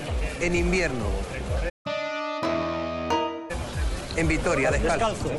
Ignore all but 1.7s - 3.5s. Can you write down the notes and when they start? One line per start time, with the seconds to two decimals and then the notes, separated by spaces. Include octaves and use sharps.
1.87 D4 D#5
2.43 E2 E4 E5
3.10 E4 A#4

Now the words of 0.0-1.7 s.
en invierno.